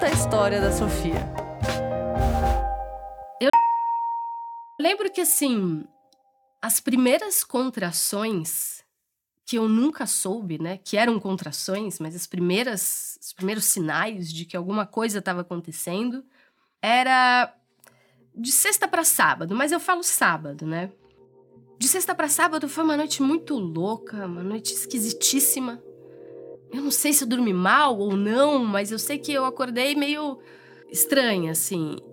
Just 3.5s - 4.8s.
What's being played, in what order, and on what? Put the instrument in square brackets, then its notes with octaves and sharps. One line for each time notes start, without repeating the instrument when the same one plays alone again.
[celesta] A#5